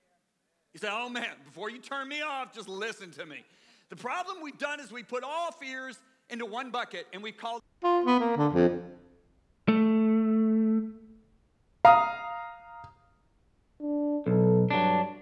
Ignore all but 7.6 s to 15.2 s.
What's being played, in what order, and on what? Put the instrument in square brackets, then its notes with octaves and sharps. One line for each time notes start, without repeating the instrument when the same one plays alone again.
[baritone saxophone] F4
B3
A#3
D3
F2
[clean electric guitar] A3
[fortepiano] F5 [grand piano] A#5 D#6
[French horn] D4
[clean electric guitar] B1 [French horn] A4
[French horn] G2 [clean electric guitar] F#3 D4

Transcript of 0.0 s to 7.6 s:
You say, oh man, before you turn me off, just listen to me. The problem we've done is we put all fears into one bucket and we call